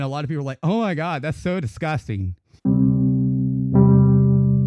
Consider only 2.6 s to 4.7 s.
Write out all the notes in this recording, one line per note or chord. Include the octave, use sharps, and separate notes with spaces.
D2 C3 G3 C4
E2 C3 G3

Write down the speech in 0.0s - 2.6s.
a lot of people are like, oh my God, that's so disgusting.